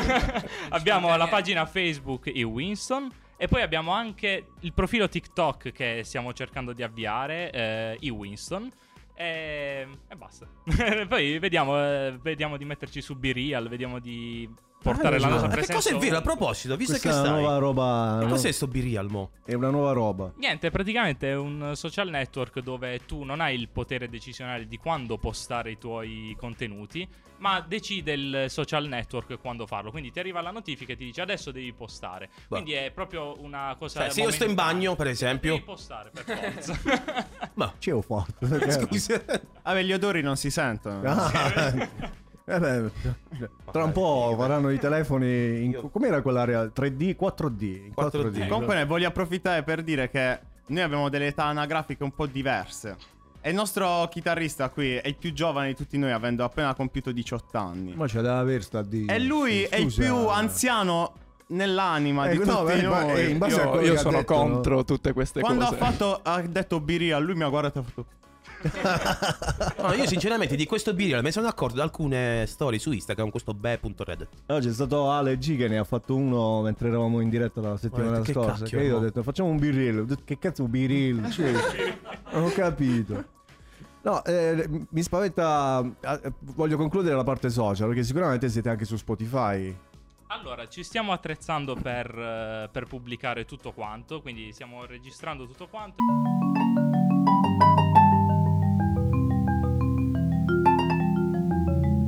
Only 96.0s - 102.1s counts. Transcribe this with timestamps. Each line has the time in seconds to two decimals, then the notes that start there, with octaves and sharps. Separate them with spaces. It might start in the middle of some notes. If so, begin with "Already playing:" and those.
Already playing: A#3 B5
96.09 D3
96.25 F#3
96.42 C#4
96.55 A5
96.60 A#3 A#5
96.77 D3
96.94 F#3
97.10 C#4
97.27 G3 B5
97.44 G2 A#5
97.61 D#3 B5
97.78 G2 A#5
97.95 G3 A5
98.12 G2
98.29 D#3
98.46 G2
98.63 G3
98.80 E2
98.96 B2
99.13 C4
99.30 G3
99.47 E2
99.64 B2
99.81 C4
99.98 C4
100.15 E3
100.32 G3
100.49 F4
100.66 C4 A5
100.79 E3 A#5
100.90 A5
101.00 G3
101.16 F4
101.34 F3
101.51 E2
101.68 C#3
101.84 G#3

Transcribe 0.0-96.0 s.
abbiamo la pagina Facebook i Winston e poi abbiamo anche il profilo TikTok che stiamo cercando di avviare, eh, i Winston. E, e basta. poi vediamo, eh, vediamo di metterci su B-Real, vediamo di portare la nostra Che presenza. cosa è vero? A proposito, visto Questa che è una stai. nuova roba. Che no? cos'è sto Birial mo? È una nuova roba. Niente, praticamente è un social network dove tu non hai il potere decisionale di quando postare i tuoi contenuti, ma decide il social network quando farlo. Quindi ti arriva la notifica e ti dice adesso devi postare. Quindi è proprio una cosa. Cioè, se io sto in bagno, per esempio. Devi postare per forza. Ma C'è un forte. scusa. Vabbè, gli odori non si sentono. Ah. Eh beh, tra un po' faranno i telefoni in... com'era quell'area 3D 4D in 4D, Comunque ne voglio approfittare per dire che noi abbiamo delle età anagrafiche un po' diverse. E il nostro chitarrista qui è il più giovane di tutti noi, avendo appena compiuto 18 anni. ma c'è da aver sta di E lui è il Scusa. più anziano nell'anima Eh, di no, tutti eh, ma- noi. eh, in base a Io, quello io che ha sono detto, contro no? tutte queste Quando cose. ha fatto ha detto Biria, lui mi ha guardato e ha fatto No, io sinceramente di questo Birial mi sono accorto da alcune storie su Instagram, questo be.red. No, c'è stato Ale G che ne ha fatto uno mentre eravamo in diretta la settimana che scorsa. cacchio, che io ho no? detto facciamo un birrill. Ho detto, Che cazzo un birrill? Cioè, non ho capito. No, eh, mi spaventa. eh, Voglio concludere la parte social, perché sicuramente siete anche su Spotify. Allora, ci stiamo attrezzando per, eh, per pubblicare tutto quanto, quindi stiamo registrando tutto quanto